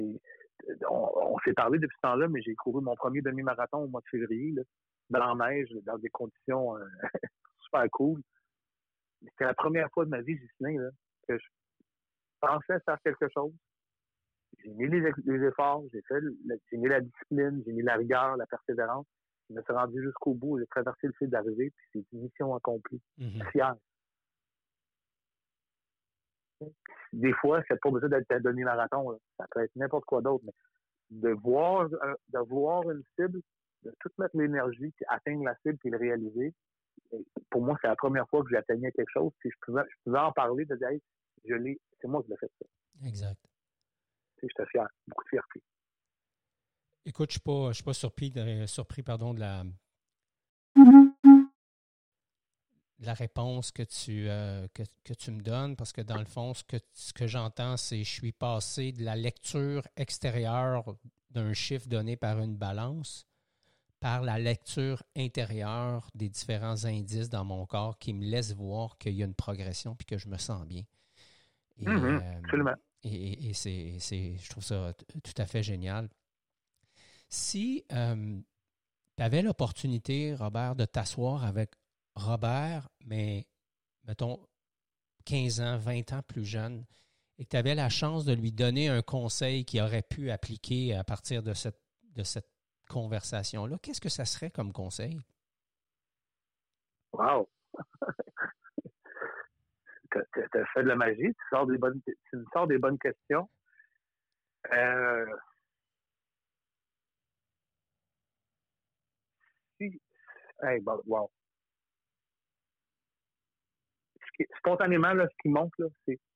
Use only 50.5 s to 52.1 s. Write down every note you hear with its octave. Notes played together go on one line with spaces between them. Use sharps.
C#4
B3
C#4
C#4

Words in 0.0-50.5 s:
on, on s'est parlé depuis ce temps-là, mais j'ai couru mon premier demi-marathon au mois de février, là, dans la neige, dans des conditions euh, super cool. C'était la première fois de ma vie, là, que je pensais faire quelque chose. J'ai mis les, efforts, j'ai fait, j'ai mis la discipline, j'ai mis la rigueur, la persévérance. Je me suis rendu jusqu'au bout, j'ai traversé le fil d'arrivée, puis c'est une mission accomplie. Mm-hmm. Fier. Des fois, c'est pas besoin d'être un demi-marathon, ça peut être n'importe quoi d'autre, mais de voir, euh, de voir une cible, de tout mettre l'énergie, puis atteindre la cible, puis le réaliser, pour moi, c'est la première fois que j'atteignais quelque chose, puis je pouvais, je pouvais en parler, de dire, je l'ai, c'est moi qui l'ai fait ça. Exact. J'étais fier, beaucoup de fierté. Écoute, je ne suis, suis pas surpris, de, surpris pardon, de la,